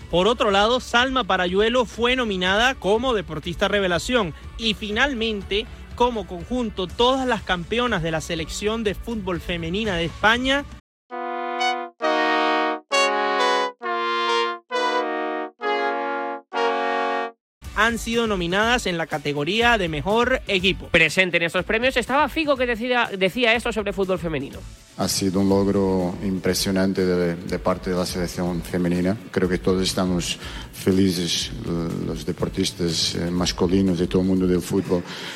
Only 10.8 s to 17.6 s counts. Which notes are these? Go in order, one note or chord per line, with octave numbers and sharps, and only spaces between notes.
B3 F4
F#5
A#3 D#4 F#4 D#5
G#3 C#4 F#4 C#5
B4
A#3 F4
A#4
A#3 D#4 F#4 B4
A#3 C#4 F4 G#4
A#3 C#4 F#4 A#4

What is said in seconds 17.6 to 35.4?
han sido nominadas en la categoría de mejor equipo. Presente en estos premios estaba Figo que decía, decía esto sobre fútbol femenino. Ha sido un logro impresionante de, parte de la selección femenina. Creo que todos estamos felices, los deportistas eh, masculinos de todo el mundo del fútbol,